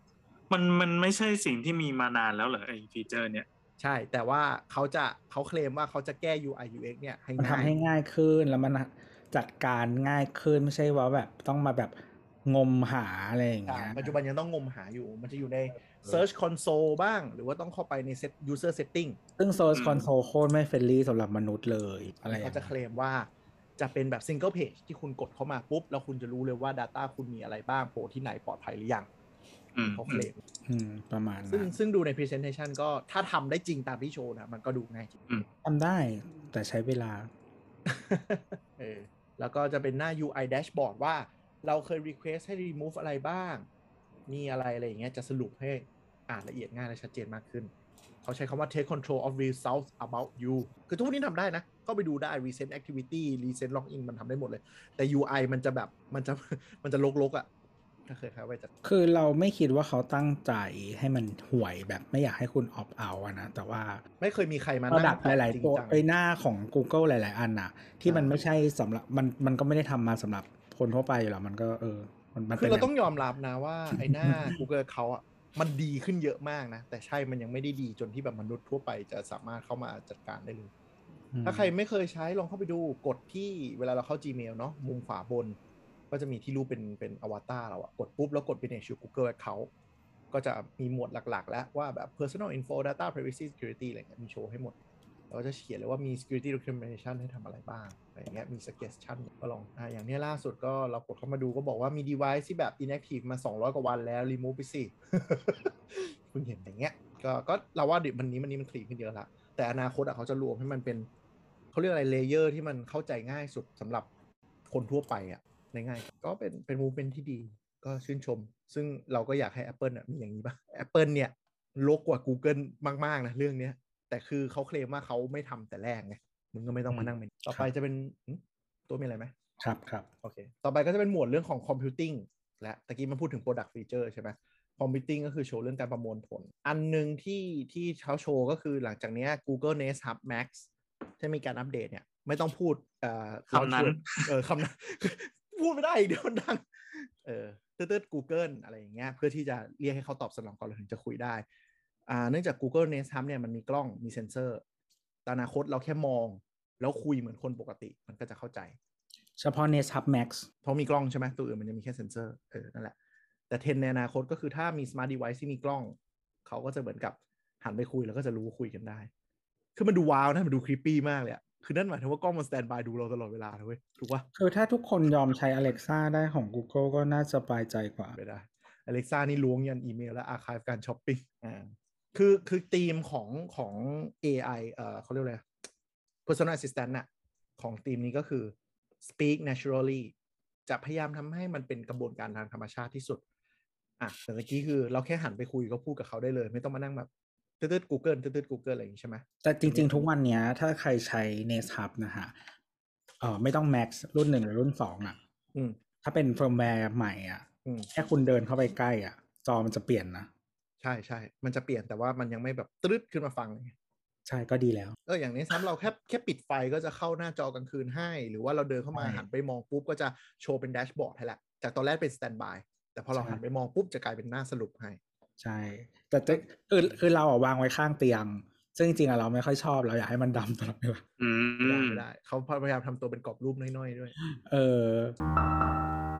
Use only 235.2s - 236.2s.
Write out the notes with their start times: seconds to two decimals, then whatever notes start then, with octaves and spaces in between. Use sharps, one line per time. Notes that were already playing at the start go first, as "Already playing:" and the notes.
Already playing: D#2
235.37 E6
235.61 E6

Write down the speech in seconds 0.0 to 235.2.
มันมันไม่ใช่สิ่งที่มีมานานแล้วเหรอไอ้ฟีเจอร์ เนี่ยใช่ แต่ว่า เขาจะเขาเคลมว่าเขาจะแก้ UI UX เนี่ยให้มันง่าทำยให้ง่ายขึ้นแล้วมัน จัดการง่ายขึ้นไม่ใช่ว่าแบบต้องมาแบบงมหาอะไรอย่างใช่เงี้ยปัจจุบันยังต้องงมหาอยู่ มันจะอยู่ใน search console บ้าง หรือว่าต้องเข้าไปใน set user setting ซึ่ง Source อืม Console โคตรไม่เฟรนลี่สำหรับมนุษย์เลย อะไรอย่างเขาเงี้จะยเคลมว่า จะเป็นแบบ single page ที่คุณกดเข้ามาปุ๊บ แล้วคุณจะรู้เลยว่า Data คุณมีอะไรบ้างโผล่ที่ไหนปลอดภัยหรือยัง อืมเขาเคลม อืมประมาณซึ่งนั้นซึ่งดูใน presentation ก็ถ้าทำได้จริงตามที่โชว์นะมันก็ดูง่ายจริง ทำได้แต่ใช้เวลาเออ แล้วก็จะเป็นหน้า UI dashboard ว่า เราเคย request ให้ remove อะไรบ้าง มีอะไรอะไรอย่างเงี้ยจะสรุปให้อ่านละเอียดง่ายและชัดเจนมากขึ้น เขาใช้คำว่า take control of results about you คือทุกนี้ทำได้นะ ก็ไปดูได้ recent activity recent login มันทำได้หมดเลย แต่ UI มันจะแบบมันจะ มันจะลกๆอะถ้าเคยเข้าไปจะคือเราไม่คิดว่าเขาตั้งใจให้มันห่วยแบบไม่อยากให้คุณออฟเอาอะนะแต่ว่า ไม่เคยมีใครมาระนั่งดับหลายจริๆงตัวจังไอหน้าของ Google หลาย ๆ อันน่ะ ที่มันอ่าไม่ใช่สำหรับมันมันก็ไม่ได้ทำมาสำหรับคนทั่วไปอยู่แล้วมันก็เออมันมันคือป็นเราต้องยอมรับนะว่าไอ้หน้า Google เขาอะ มันดีขึ้นเยอะมากนะ แต่ใช่มันยังไม่ได้ดีจนที่แบบมนุษย์ทั่วไปจะสามารถเข้ามาจัดการได้เลย อืมถ้าใครไม่เคยใช้ลองเข้าไปดูกดที่เวลาเราเข้า Gmail เนาะมุมขวาบน ก็จะมีที่รูปเป็นเป็นอวตารเราอะกดปุ๊บแล้วกดเป็น Manage your Google Account ก็จะมีหมวดหลัก ๆ แล้วว่าแบบ personal info data privacy security อะไรเงี้ยมีโชว์ให้หมด แล้วก็จะเขียนเลยว่ามี security documentation ให้ทำอะไรบ้างอะไรเงี้ยมี suggestion ก็ลองอ่าอย่างนี้ล่าสุดก็เรากดเข้ามาดูก็บอกว่ามี device ที่แบบ inactive มา 200 กว่าวันแล้ว remove ไปสิ เพิ่งเห็นอย่างเงี้ย ก็ก็เราว่าเดี๋ยววันนี้วันนี้มัน clean ขึ้นเยอะละแต่อนาคตอะเขาจะรวมให้มันเป็น เขาเรียกอะไร layer ที่มันเข้าใจง่ายสุดสำหรับ คนทั่วไปอะ ในง่ายก็เป็นเป็น movement ที่ดี ก็ชื่นชม ซึ่งเราก็อยากให้ Apple อะมีอย่างนี้บ้าง Apple เนี่ย รกกว่า Google มาก ๆ นะ เรื่องเนี้ยแต่คือเขาเคลมว่าเขาไม่ทำแต่แรกไงมึงก็ไม่ต้องมานั่งเป็นต่อไปจะเป็นหึตัวมีอะไรไหม ครับครับโอเค ต่อไปก็จะเป็นหมวดเรื่องของ computing และตะกี้มันพูดถึง product feature ใช่ไหม computing ก็คือโชว์เรื่องการประมวลผล อันหนึ่งที่ ที่เขาโชว์ก็คือหลังจากเนี้ย Google Nest Hub Max ที่มีการอัปเดตเนี่ย ไม่ต้องพูดเอ่อคำนั้นเออคำนั้นพูดไม่ได้อีกเดี๋ยวมันดังเออ ตืดๆ Google อะไรอย่างเงี้ยเพื่อที่จะเรียกให้เขาตอบสนองก่อนเราถึงจะคุยได้อ่า เนื่องจาก Google Nest Hub เนี่ยมันมีกล้องมีเซ็นเซอร์ แต่อนาคตเราแค่มองแล้วคุยเหมือนคนปกติมันก็จะเข้าใจ เฉพาะ Nest Hub Max เพราะมีกล้องใช่ไหมตัวอื่นมันจะมีแค่เซ็นเซอร์เออนั่นแหละ แต่เทรนด์ในอนาคตก็คือถ้ามี smart device ที่มีกล้อง เขาก็จะเหมือนกับหันไปคุยแล้วก็จะรู้ว่าคุยกันได้ คือมันดู wow นะมันดู creepy มากเลยอะคือนั่นหมายถึงว่ากล้องมัน standby ดูเราตลอดเวลาเลยเว้ยถูกปะคือถ้าทุกคนยอมใช้ Alexa ได้ของ Google ก็น่าจะสบายใจกว่าไม่ได้ Alexa นี่ล้วงยันอีเมลและ archive การช้อปปิ้งอ่า คือคือธีมของของ AI เอ่อเขาเรียกอะไร personal assistant น่ะ ของธีมนี้ก็คือ speak naturally จะพยายามทำให้มันเป็นกระบวนการทางธรรมชาติที่สุดอะแต่เมื่อกี้คือเราแค่หันไปคุยก็พูดกับเขาได้เลย ไม่ต้องมานั่งแบบ ตืดๆ Google ตืดๆ Google อะไรอย่างนี้ใช่ไหมแต่จริงๆ ทุกวันเนี้ย ถ้าใครใช้ Nest Hub นะฮะ เออไม่ต้อง Max รุ่นหนึ่งหรือรุ่นสองอะ อืมถ้าเป็นเฟิร์มแวร์ใหม่อะอืมแค่คุณเดินเข้าไปใกล้อะจอมันจะเปลี่ยนนะใช่ใช่มันจะเปลี่ยนแต่ว่ามันยังไม่แบบตืดขึ้นมาฟังเลยใช่ก็ดีแล้วเอออย่างนี้ซ้ำเราแค่แค่ปิดไฟก็จะเข้าหน้าจอกลางคืนให้ หรือว่าเราเดินเข้ามาใช่หันไปมองปุ๊บก็จะโชว์เป็นแดชบอร์ดให้ละจากตอนแรกเป็นสแตนบายแต่พอเราใช่หันไปมองปุ๊บจะกลายเป็นหน้าสรุปให้ใช่แต่จะคือคือเราอะวางไว้ข้างเตียงซึ่งจริงๆอะเราไม่ค่อยชอบเราอยากให้มันดำตลอดเวลาอืไม่ได้มไม่ได้เขาพยายามทำตัวเป็นกรอบรูปน้อยๆด้วยเออ